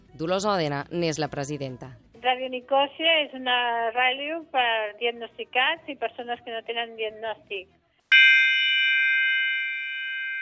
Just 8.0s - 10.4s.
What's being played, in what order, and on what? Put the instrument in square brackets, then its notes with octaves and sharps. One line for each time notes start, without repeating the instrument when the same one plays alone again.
[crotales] G6 C7 D7 D#7 F#7